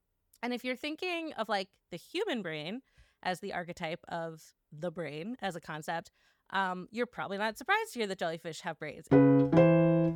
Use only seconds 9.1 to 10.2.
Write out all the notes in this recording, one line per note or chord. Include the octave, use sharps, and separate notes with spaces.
C#3 B4
E3 C5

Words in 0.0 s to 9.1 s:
and if you're thinking of like the human brain as the archetype of the brain as a concept, um, you're probably not surprised to hear that jellyfish have brains.